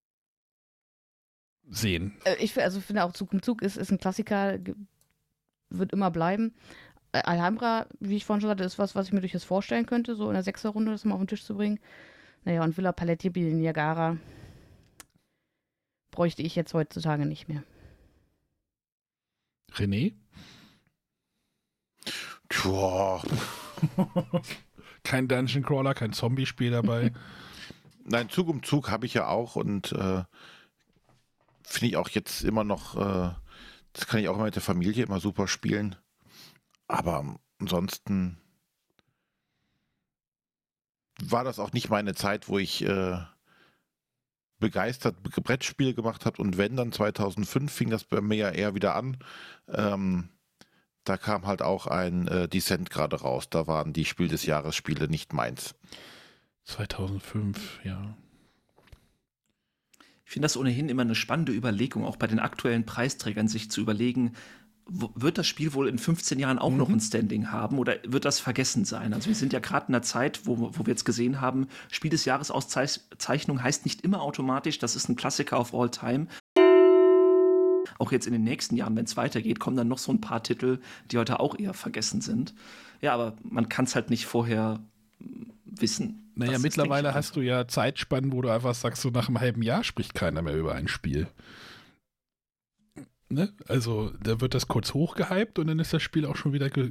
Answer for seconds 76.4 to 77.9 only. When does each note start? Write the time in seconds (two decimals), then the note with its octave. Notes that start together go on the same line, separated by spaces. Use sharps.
76.56 E4 F#4 E5